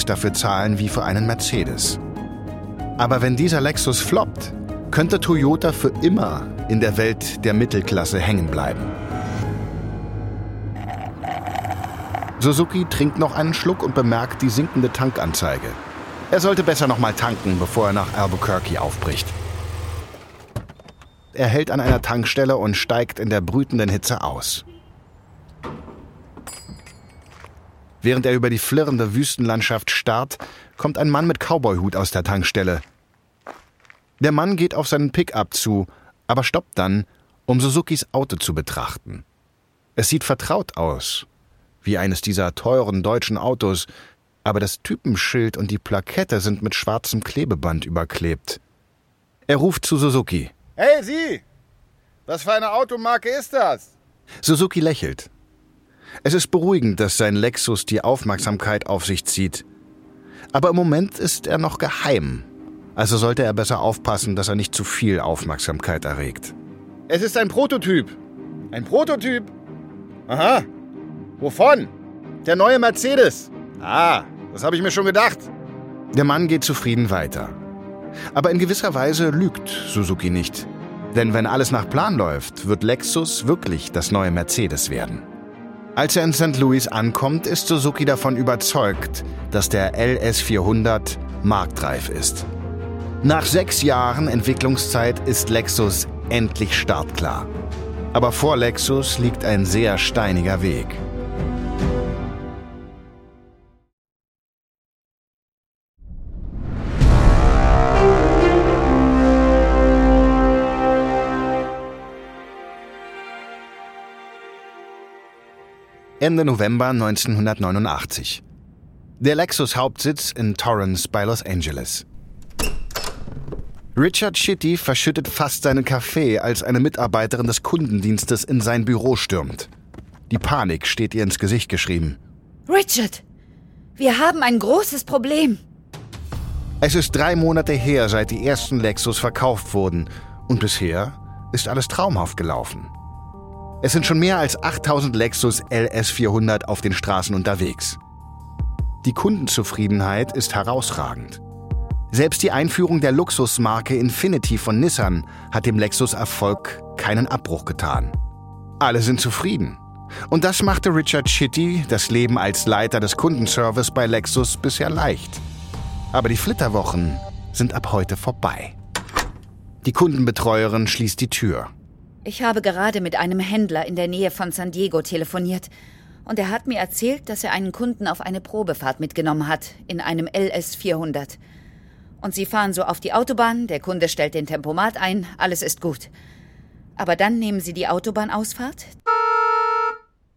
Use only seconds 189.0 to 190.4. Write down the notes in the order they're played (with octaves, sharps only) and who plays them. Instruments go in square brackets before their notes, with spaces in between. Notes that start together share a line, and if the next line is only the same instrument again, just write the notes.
[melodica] A4 A#4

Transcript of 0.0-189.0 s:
dafür zahlen wie für einen Mercedes. Aber wenn dieser Lexus floppt, könnte Toyota für immer in der Welt der Mittelklasse hängen bleiben. Suzuki trinkt noch einen Schluck und bemerkt die sinkende Tankanzeige. Er sollte besser noch mal tanken, bevor er nach Albuquerque aufbricht. Er hält an einer Tankstelle und steigt in der brütenden Hitze aus. Während er über die flirrende Wüstenlandschaft starrt, kommt ein Mann mit Cowboyhut aus der Tankstelle. Der Mann geht auf seinen Pickup zu, aber stoppt dann, um Suzukis Auto zu betrachten. Es sieht vertraut aus, wie eines dieser teuren deutschen Autos, aber das Typenschild und die Plakette sind mit schwarzem Klebeband überklebt. Er ruft zu Suzuki. Hey Sie! Was für eine Automarke ist das? Suzuki lächelt. Es ist beruhigend, dass sein Lexus die Aufmerksamkeit auf sich zieht. Aber im Moment ist er noch geheim. Also sollte er besser aufpassen, dass er nicht zu viel Aufmerksamkeit erregt. Es ist ein Prototyp. Ein Prototyp? Aha. Wovon? Der neue Mercedes. Ah, das habe ich mir schon gedacht. Der Mann geht zufrieden weiter. Aber in gewisser Weise lügt Suzuki nicht. Denn wenn alles nach Plan läuft, wird Lexus wirklich das neue Mercedes werden. Als er in St. Louis ankommt, ist Suzuki davon überzeugt, dass der LS400 marktreif ist. Nach sechs Jahren Entwicklungszeit ist Lexus endlich startklar. Aber vor Lexus liegt ein sehr steiniger Weg. Ende November 1989. Der Lexus-Hauptsitz in Torrance bei Los Angeles. Richard Shitty verschüttet fast seinen Kaffee, als eine Mitarbeiterin des Kundendienstes in sein Büro stürmt. Die Panik steht ihr ins Gesicht geschrieben. Richard, wir haben ein großes Problem. Es ist drei Monate her, seit die ersten Lexus verkauft wurden. Und bisher ist alles traumhaft gelaufen. Es sind schon mehr als 8000 Lexus LS400 auf den Straßen unterwegs. Die Kundenzufriedenheit ist herausragend. Selbst die Einführung der Luxusmarke Infinity von Nissan hat dem Lexus Erfolg keinen Abbruch getan. Alle sind zufrieden. Und das machte Richard Chitty das Leben als Leiter des Kundenservice bei Lexus bisher leicht. Aber die Flitterwochen sind ab heute vorbei. Die Kundenbetreuerin schließt die Tür. Ich habe gerade mit einem Händler in der Nähe von San Diego telefoniert und er hat mir erzählt, dass er einen Kunden auf eine Probefahrt mitgenommen hat in einem LS 400. Und sie fahren so auf die Autobahn, der Kunde stellt den Tempomat ein, alles ist gut. Aber dann nehmen sie die Autobahnausfahrt,